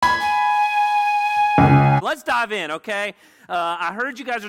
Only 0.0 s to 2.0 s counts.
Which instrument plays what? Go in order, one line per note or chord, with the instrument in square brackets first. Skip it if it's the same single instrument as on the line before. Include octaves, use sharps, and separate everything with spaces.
[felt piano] B5 [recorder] G#6
[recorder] G#5
[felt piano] C#2